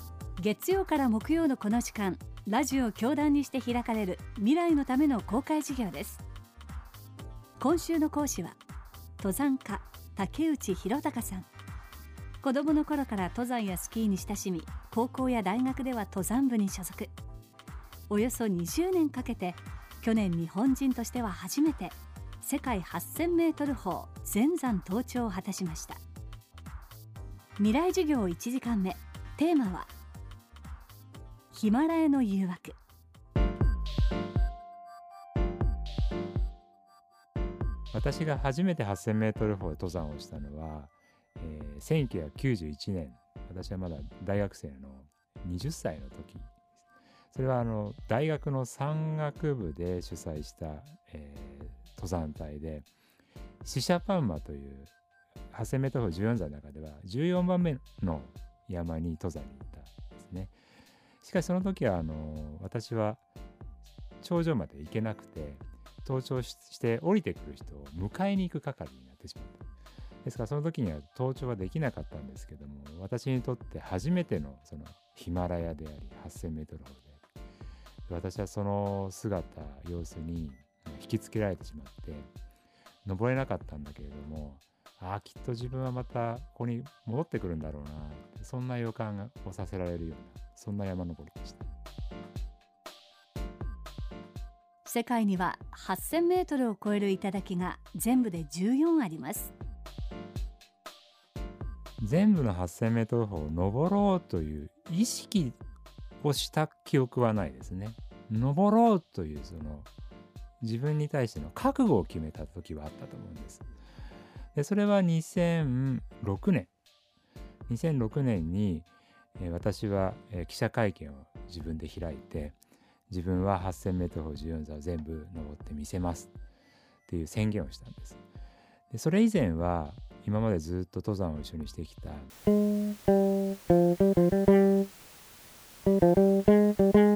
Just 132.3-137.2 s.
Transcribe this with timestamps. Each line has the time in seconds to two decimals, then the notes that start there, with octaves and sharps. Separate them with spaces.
132.47 G#3
133.08 G3
133.70 F3
134.00 G3
134.17 F3
134.32 G3
134.48 G3
135.86 G3
136.02 F3
136.17 G3
136.48 G#3
136.79 G3
136.94 G#3